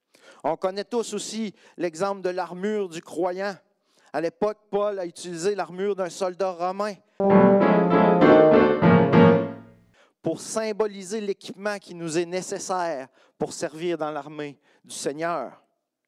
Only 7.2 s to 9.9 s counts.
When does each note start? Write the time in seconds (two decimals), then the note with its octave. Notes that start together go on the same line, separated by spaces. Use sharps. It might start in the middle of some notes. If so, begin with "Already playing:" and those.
Already playing: G3
7.30 B2 F#3 A3
7.60 F3 G#3 C#4 E4 A4
7.90 G#3 C#4 E4 A4
8.21 D#3 A3 D4 F#4 A4 C5
8.51 D3 A3 D4 F#4 A4 C5
8.82 A2 C#3 F3 A#3 C#4
9.12 A2 F3 A#3 C#4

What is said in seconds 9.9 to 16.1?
pour symboliser l'équipement qui nous est nécessaire pour servir dans l'armée du Seigneur.